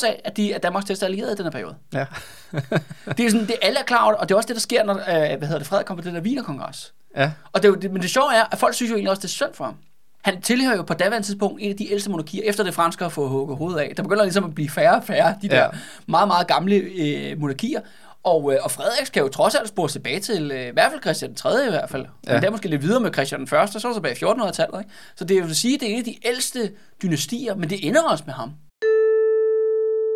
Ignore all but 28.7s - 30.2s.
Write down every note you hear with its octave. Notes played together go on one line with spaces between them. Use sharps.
A4